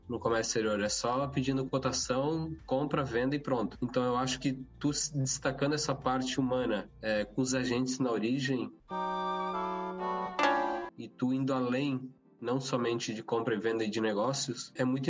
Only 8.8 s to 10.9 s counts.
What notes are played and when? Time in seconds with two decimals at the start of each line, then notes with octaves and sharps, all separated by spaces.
8.91 F#3 D#4 G5 D6
9.53 E4 A4 F5
10.00 G3 A3 B3 F#4
10.39 A2 C#4 D4 F4 G5 B5